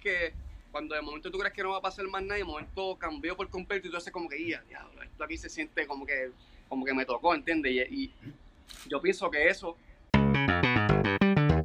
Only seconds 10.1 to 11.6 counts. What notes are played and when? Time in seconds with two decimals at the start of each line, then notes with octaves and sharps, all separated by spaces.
10.14 C#2
10.34 C#3
10.48 F2
10.63 B2
10.76 G#2
10.89 G1
11.04 G2
11.21 G3
11.37 D3
11.49 D#2